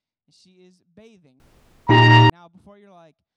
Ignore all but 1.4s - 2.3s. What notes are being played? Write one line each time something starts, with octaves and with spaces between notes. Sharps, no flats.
A#2 D#4 G4 A#5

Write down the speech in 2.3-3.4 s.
Now, before you're like,